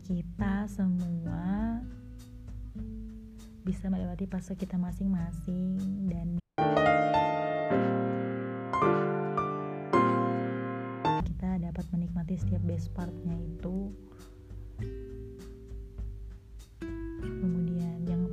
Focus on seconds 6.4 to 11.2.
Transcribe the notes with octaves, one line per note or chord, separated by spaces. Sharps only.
D#3 A3 D4 G5
D#5
F5
A5
A#2 G3 C4
C6
D3 G3 D4 F4 D6
D6
A#2 G3 C4 F4 C6
D#3 A5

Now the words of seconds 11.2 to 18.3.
kita dapat menikmati setiap best partnya itu. Kemudian jangan